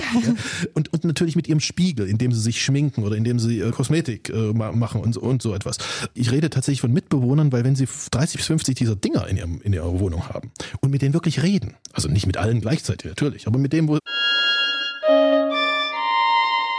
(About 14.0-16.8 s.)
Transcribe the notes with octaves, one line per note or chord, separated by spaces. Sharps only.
F6 G#6
C#4 D#5
D6 A6
A#5 C6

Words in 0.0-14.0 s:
Ja. Und, und natürlich mit ihrem Spiegel, indem sie sich schminken oder indem sie äh, Kosmetik äh, machen und, und so etwas. Ich rede tatsächlich von Mitbewohnern, weil wenn sie 30 bis 50 dieser Dinger in, ihrem, in ihrer Wohnung haben und mit denen wirklich reden, also nicht mit allen gleichzeitig natürlich, aber mit dem, wo,